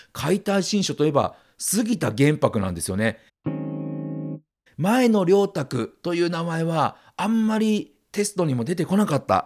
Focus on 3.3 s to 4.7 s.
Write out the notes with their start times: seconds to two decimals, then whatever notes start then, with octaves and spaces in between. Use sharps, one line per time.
3.46 D#3 F#3 G#3 C4 C#4